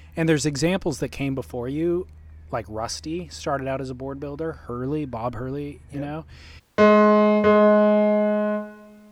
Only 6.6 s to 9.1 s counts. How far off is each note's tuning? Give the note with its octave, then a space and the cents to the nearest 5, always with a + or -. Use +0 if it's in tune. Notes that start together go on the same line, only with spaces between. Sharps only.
G#3 +25
G#3 +20